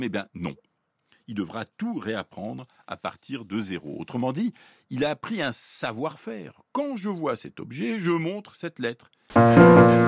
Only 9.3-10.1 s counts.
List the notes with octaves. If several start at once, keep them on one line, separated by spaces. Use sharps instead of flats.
A#2
F3 B3
A#2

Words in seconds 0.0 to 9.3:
Eh bien non. il devra tout réapprendre à partir de zéro. Autrement dit, il a appris un savoir-faire. Quand je vois cet objet, je montre cette lettre.